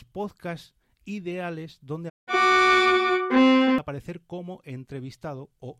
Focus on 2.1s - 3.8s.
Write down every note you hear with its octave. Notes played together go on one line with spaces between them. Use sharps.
F#4 D6
C4